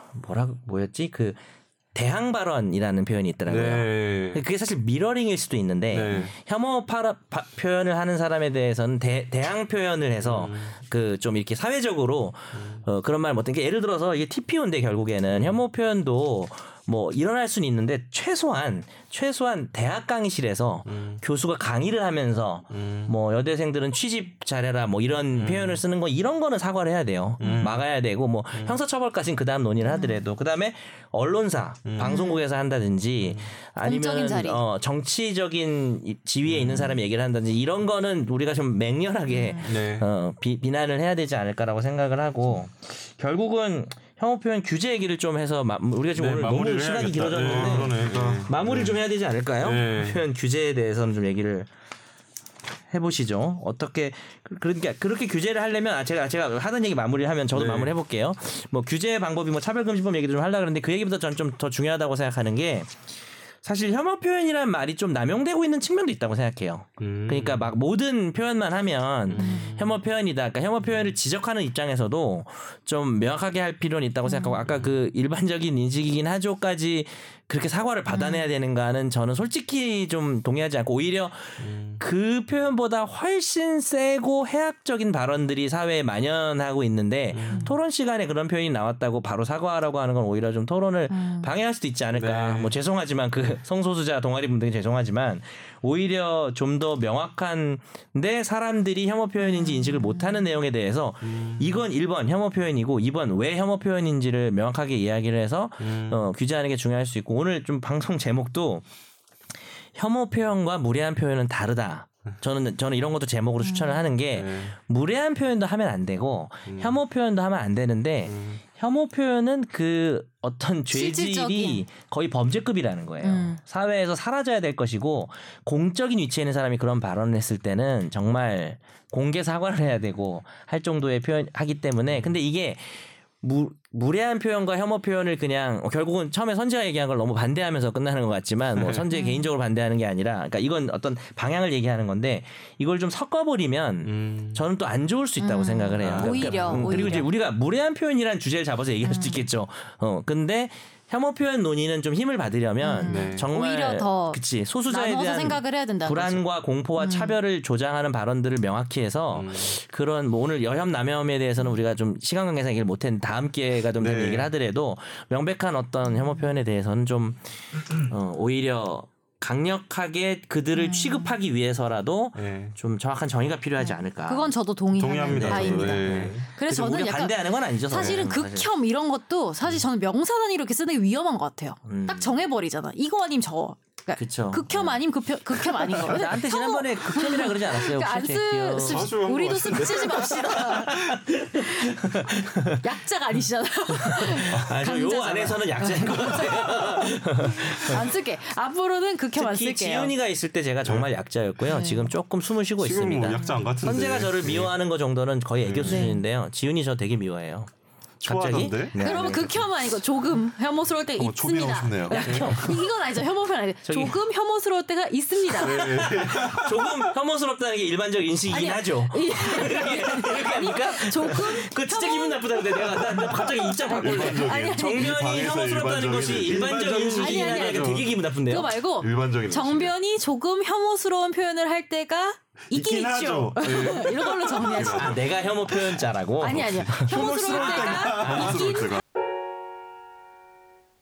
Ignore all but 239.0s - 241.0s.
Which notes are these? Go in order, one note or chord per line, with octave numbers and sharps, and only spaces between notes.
F#4 A#4 C#5 G#5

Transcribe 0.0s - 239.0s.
뭐라 뭐였지 그 대항 발언이라는 표현이 있더라고요. 네. 그게 사실 미러링일 수도 있는데 네. 혐오 파라, 파- 표현을 하는 사람에 대해서는 대, 대항 표현을 해서 음. 그좀 이렇게 사회적으로 어, 그런 말 못한 게 예를 들어서 이게 TPO인데 결국에는 혐오 표현도 뭐 일어날 수는 있는데 최소한 최소한 대학 강의실에서 음. 교수가 강의를 하면서 뭐 여대생들은 취집 잘해라 뭐 이런 음. 표현을 쓰는 거 이런 거는 사과를 해야 돼요. 막아야 되고 뭐 음. 형사처벌까지는 그다음 논의를 하더라도 그다음에 언론사 음. 방송국에서 한다든지 아니면 자리. 어, 정치적인 이- 지위에 있는 사람이 얘기를 한다든지 이런 거는 우리가 좀 맹렬하게 네. 어, 비, 비난을 해야 되지 않을까라고 생각을 하고 결국은 혐오 표현 규제 얘기를 좀 해서 마, 우리가 지금 네, 오늘 너무 시간이. 길어졌는데 네, 그러네. 네. 마무리를 좀 해야 되지 않을까요? 네. 표현 규제에 대해서는 좀 얘기를 해보시죠. 어떻게 그- 그러니까 그렇게 규제를 하려면 아, 제가 제가 하던 얘기 마무리를 하면 저도 네. 마무리 해볼게요. 뭐 규제 방법이 뭐 차별금지법 얘기도 좀 하려 그러는데 그 얘기보다 저는 좀 더 중요하다고 생각하는 게 사실 혐오 표현이라는 말이 좀 남용되고 있는 측면도 있다고 생각해요. 음. 그러니까 막 모든 표현만 하면 혐오 표현이다. 그러니까 혐오 표현을 지적하는 입장에서도 좀 명확하게 할 필요는 있다고 생각하고 아까 그 일반적인 인식이긴 하죠까지 그렇게 사과를 받아내야 되는가는 저는 솔직히 좀 동의하지 않고 오히려 그 표현보다 훨씬 세고 해악적인 발언들이 사회에 만연하고 있는데 토론 시간에 그런 표현이 나왔다고 바로 사과하라고 하는 건 오히려 좀 토론을 방해할 수도 있지 않을까. 네. 뭐 죄송하지만 그 성소수자 동아리 분들이 죄송하지만 오히려 좀 더 명확한데 사람들이 혐오 표현인지 인식을 못하는 내용에 대해서 이건 1번 혐오 표현이고 2번 왜 혐오 표현인지를 명확하게 이야기를 해서 어, 규제하는 게 중요할 수 있고 오늘 좀 방송 제목도 혐오 표현과 무례한 표현은 다르다. 저는 저는 이런 것도 제목으로 추천을 하는 게 네. 무례한 표현도 하면 안 되고 혐오 표현도 하면 안 되는데 혐오 표현은 그 어떤 죄질이. 거의 범죄급이라는 거예요. 음. 사회에서 사라져야 될 것이고 공적인 위치에 있는 사람이 그런 발언을 했을 때는 정말 공개 사과를 해야 되고 할 정도의 표현하기 때문에 근데 이게 무, 무례한 표현과 혐오 표현을 그냥 어, 결국은 처음에 선재가 얘기한 걸 너무 반대하면서 끝나는 것 같지만 뭐 선재 개인적으로 반대하는 게 아니라 그러니까 이건 어떤 방향을 얘기하는 건데 이걸 좀 섞어버리면 음. 저는 또 안 좋을 수 있다고 생각을 해요. 그러니까 오히려, 그리고 오히려. 이제 우리가 무례한 표현이라는 주제를 잡아서 얘기할 수도 있겠죠. 어 근데 혐오 표현 논의는 좀 힘을 받으려면 네. 정말 오히려 더 그치 소수자에 대한 생각을 해야 된다는 불안과 공포와 차별을 조장하는 발언들을 명확히 해서 음. 그런 뭐 오늘 여혐 남혐에 대해서는 우리가 좀 시간 관계상 얘기를 못 했는데 다음 기회가 좀 되면 네. 얘기를 하더라도 명백한 어떤 혐오 표현에 대해서는 좀 어, 오히려 강력하게 그들을 음. 취급하기 위해서라도 네. 좀 정확한 정의가 필요하지 않을까. 그건 저도 동의하는 동의합니다. 바입니다. 저도. 네. 그래서 저는 우리가 약간 반대하는 건 아니죠. 사실은 사실. 극혐 이런 것도 사실 저는 명사 단위로 이렇게 쓰는 게 위험한 것 같아요. 음. 딱 정해버리잖아. 이거 아니면 저. 그러니까. 극혐 아니면 극혐, 극혐 아닌 거. 나한테 지난번에 극혐이라 그러지 않았어요. 그러니까 안. 쓰, 쓰 우리도 쓰, 같은데. 쓰지 맙시다. 약자가 아니시잖아요. 아, 저요 강자잖아. 안에서는 약자인 것 같아요. 안 쓸게. 앞으로는 극혐 안 쓸게요. 지훈이가 있을 때 제가 정말 약자였고요. 지금 조금 숨을 쉬고 지금 있습니다. 뭐 약자 안 같은데. 선재가 저를 미워하는 거 정도는 거의 애교 네. 수준인데요. 지훈이 저 되게 미워해요. 갑자기? 좋아하던데? 네. 그러면 극혐 아니고 조금 혐오스러울 때가 어, 있습니다. 싶네요. 이건 아니죠. 혐오편 아니고 저기- 조금 혐오스러울 때가 있습니다. 네. 조금 혐오스럽다는 게 일반적 인식이긴 아니야. 하죠. 하니까 조금 그 진짜 기분 나쁘다 근데 내가 나, 나 갑자기 입장 바꿀래. 정변이 혐오스럽다는 것이 일반적인- 일반적 인식이긴 아니, 아니, 하니까 아니. 되게 기분 나쁜데요. 그거 말고 일반적인 정변이 조금 혐오스러운 표현을 할 때가 있긴, 있긴 있죠. 하죠. 네. 이런 걸로 정리하지. 아 내가 혐오 표현자라고. 아니 아니야. 혐오스러울 때가 혐오스러울 있긴 때가.